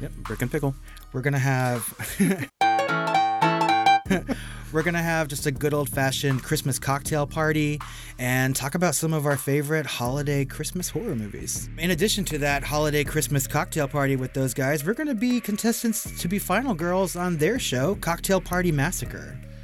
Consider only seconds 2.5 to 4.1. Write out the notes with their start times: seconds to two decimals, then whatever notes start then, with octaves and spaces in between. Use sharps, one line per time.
2.61 A2 G5
2.79 C#5
2.88 E3 A3 C#4 E4
3.07 A5
3.14 A2 G5
3.41 E3 A3 C#4 E4 A5
3.61 A5
3.68 A2 G5
3.86 G5